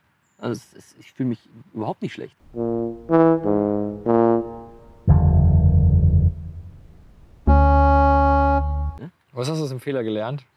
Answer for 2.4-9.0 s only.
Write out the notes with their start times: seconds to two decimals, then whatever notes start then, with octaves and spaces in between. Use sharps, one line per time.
2.56 A#2
3.10 E3
3.45 G#2
4.06 A#2
5.07 F#1 E2 D3
7.47 D2 C#4